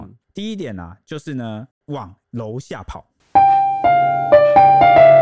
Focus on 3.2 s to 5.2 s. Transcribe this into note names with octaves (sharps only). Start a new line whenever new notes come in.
G5
F5
D5
G5
F5
E5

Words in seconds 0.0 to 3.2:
嗯，第一点呢，就是呢，往楼下跑。